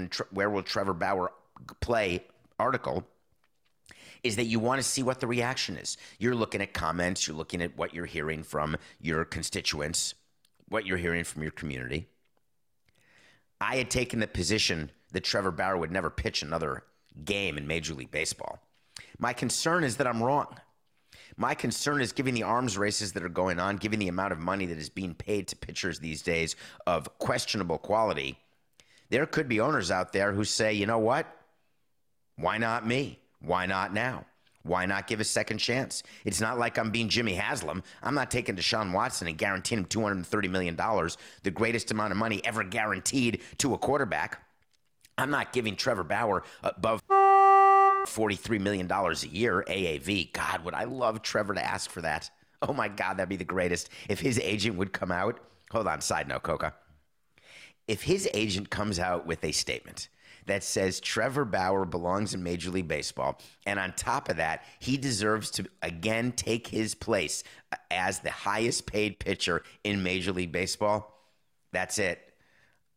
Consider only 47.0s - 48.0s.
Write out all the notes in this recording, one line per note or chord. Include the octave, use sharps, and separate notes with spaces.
G4